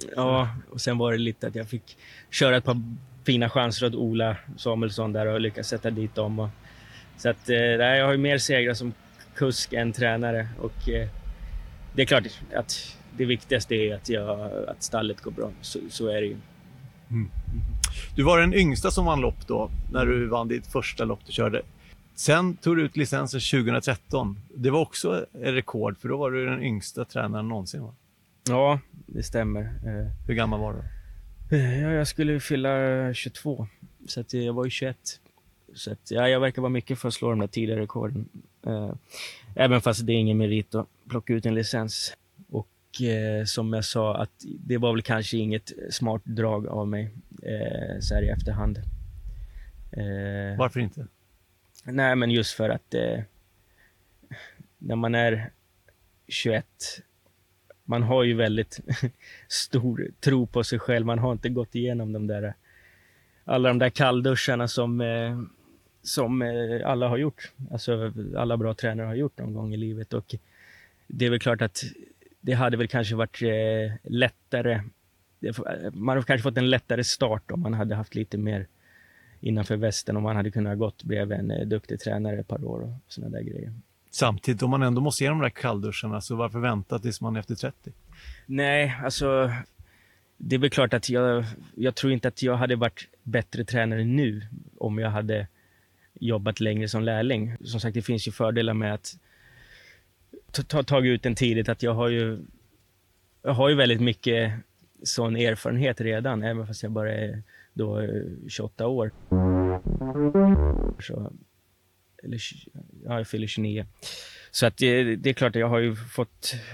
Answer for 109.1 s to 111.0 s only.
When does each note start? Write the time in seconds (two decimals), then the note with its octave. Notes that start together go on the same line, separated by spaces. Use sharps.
109.31 F#2
109.85 D1
110.01 C3
110.15 D3
110.34 G3
110.55 D2
110.73 D#1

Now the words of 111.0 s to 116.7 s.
Så, eller ja, jag fyller 29. Så att det, det, är klart att jag har ju fått,